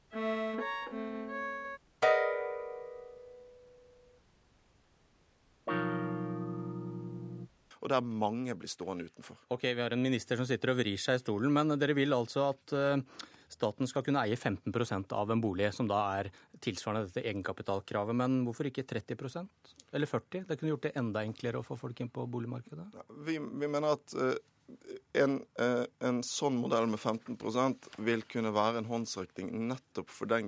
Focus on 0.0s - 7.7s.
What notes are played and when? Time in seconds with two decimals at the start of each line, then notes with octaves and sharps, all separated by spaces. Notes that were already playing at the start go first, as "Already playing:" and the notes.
0.13 A3 E5
0.62 C#5 A#5
0.90 A3 C4
1.30 C#5
2.02 G#4 A#4 B4 D5 D#5 F#5
5.67 B1 F3 D#4 F4 A#4 C#5